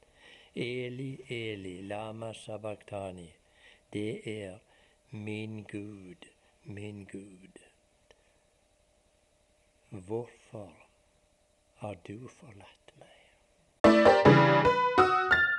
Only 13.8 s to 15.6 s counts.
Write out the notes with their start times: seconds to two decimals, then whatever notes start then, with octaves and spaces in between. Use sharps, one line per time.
13.84 A3 E4 D5
14.05 G4 A#4 C5 D5
14.25 C#3 E3 G3 D4 G#4
14.65 B4
14.98 F#4 D#6 E6
15.31 F6 A6